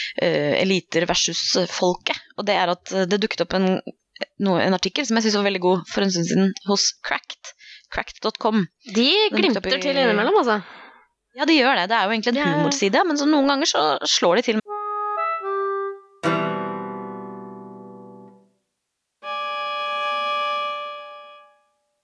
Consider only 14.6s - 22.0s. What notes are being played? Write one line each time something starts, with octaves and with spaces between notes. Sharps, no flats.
G#4
E5
G4
B2 E3 G3 C4
D5 G#5